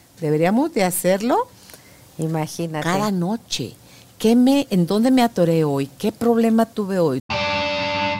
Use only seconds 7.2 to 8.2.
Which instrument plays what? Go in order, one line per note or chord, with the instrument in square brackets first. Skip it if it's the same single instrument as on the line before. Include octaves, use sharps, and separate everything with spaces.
[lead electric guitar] G2 D5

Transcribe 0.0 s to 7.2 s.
Deberíamos de hacerlo Imagínate. cada noche. ¿qué me, ¿en dónde me atoré hoy? ¿Qué problema tuve hoy?